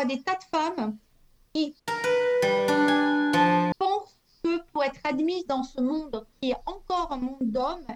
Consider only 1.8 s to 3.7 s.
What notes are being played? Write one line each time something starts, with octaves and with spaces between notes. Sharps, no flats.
A#4
B4
G3
D4
G#5
F3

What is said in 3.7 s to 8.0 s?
pensent que pour être admises dans ce monde qui est encore un monde d'hommes,